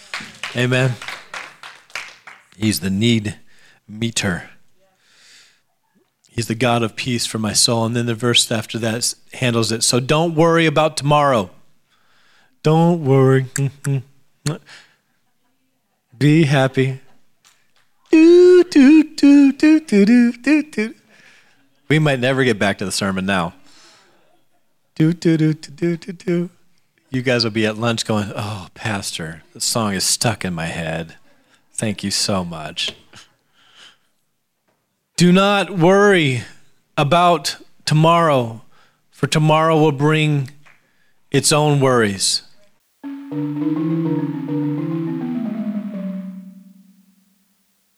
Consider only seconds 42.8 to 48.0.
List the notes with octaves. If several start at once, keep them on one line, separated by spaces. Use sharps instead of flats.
C#4
D3 D4
D4
D#3 D#4
E3 E4
E3 E4
D3 D4
C#4
C4
D3 D4
D3 D4
E3 E4
E3 E4
C4
B3
A3
G3
G#3
G3
F#3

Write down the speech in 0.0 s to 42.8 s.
Amen. He's the need meter. He's the God of peace for my soul. And then the verse after that handles it. So don't worry about tomorrow. Don't worry. Mm-hmm. Be happy. Do, do, do, do, do, do, do, do. We might never get back to the sermon now. Do, do, do, do, do, do. You guys will be at lunch going, Oh, Pastor, the song is stuck in my head. Thank you so much. Do not worry about tomorrow, for tomorrow will bring its own worries.